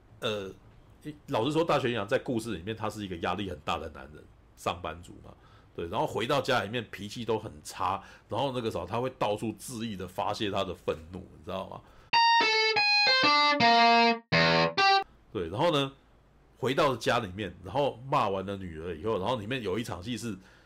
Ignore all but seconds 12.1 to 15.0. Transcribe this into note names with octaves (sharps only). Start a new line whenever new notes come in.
A#5
A4
G#5
C5
D4
A#3
E2
G4